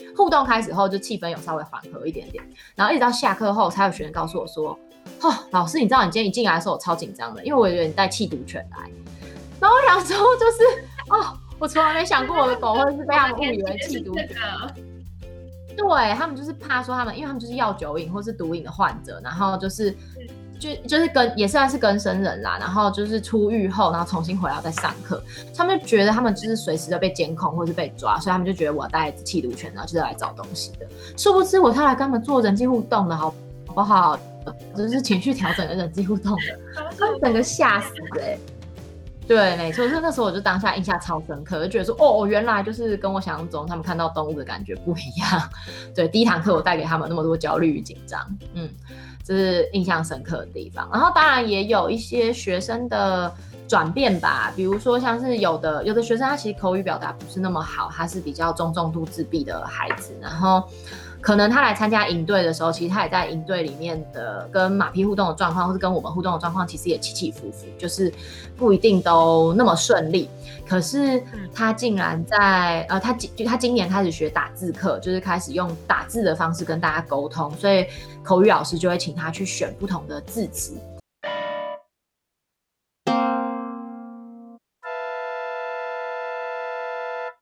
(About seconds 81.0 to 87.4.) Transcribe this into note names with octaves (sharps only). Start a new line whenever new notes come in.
D5 D#5 F5 F#5 B5
A#3 C4
B4 E5 F5 A5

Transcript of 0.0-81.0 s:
互动开始后就气氛有稍微缓和一点点。然后一直到下课后，才有学生告诉我说：“哦，老师，你知道你今天一进来的时候我超紧张的，因为我以为你带气毒犬来。”然后我想说，就是哦，我从来没想过我的狗会是被他们误以为弃毒犬。对他们就是怕说他们，因为他们就是药酒瘾或是毒瘾的患者，然后就是就就是跟也算是跟生人啦，然后就是出狱后，然后重新回来再上课，他们就觉得他们就是随时都被监控或是被抓，所以他们就觉得我带气毒犬，然后就是来找东西的。殊不知我是来跟他们做人际互动的，好不好？就是情绪调整的人际互动的，他们整个吓死哎！对，没错，是那时候我就当下印象超深刻，就觉得说，哦，原来就是跟我想象中他们看到动物的感觉不一样。对，第一堂课我带给他们那么多焦虑与紧张，嗯，这是印象深刻的地方。然后当然也有一些学生的转变吧，比如说像是有的有的学生他其实口语表达不是那么好，他是比较中重度自闭的孩子，然后。可能他来参加营队的时候，其实他也在营队里面的跟马匹互动的状况，或是跟我们互动的状况，其实也起起伏伏，就是不一定都那么顺利。可是他竟然在呃，他今就他今年开始学打字课，就是开始用打字的方式跟大家沟通，所以口语老师就会请他去选不同的字词。